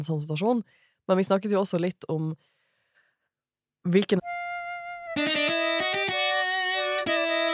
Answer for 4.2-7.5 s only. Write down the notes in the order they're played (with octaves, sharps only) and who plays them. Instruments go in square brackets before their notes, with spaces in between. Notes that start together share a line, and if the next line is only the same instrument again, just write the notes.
[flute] F5
E5
[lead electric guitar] D4 [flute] D#5
[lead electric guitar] D#4
D4
E4
F#4
G4
[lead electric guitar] F#4 [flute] D5
[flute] D5
[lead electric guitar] E4 [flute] D#5
[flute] D5
D#5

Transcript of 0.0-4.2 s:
sånn situasjon. Men vi snakket jo også litt om hvilken